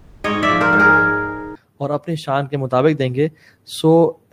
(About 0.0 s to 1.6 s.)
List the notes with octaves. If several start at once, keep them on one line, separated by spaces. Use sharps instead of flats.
G#2 C#5 D#5
D5 E5
F3
A#4 C5
G#2
G#4 A#4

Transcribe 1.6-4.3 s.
اور اپنی شان کے مطابق دیں گے۔ سو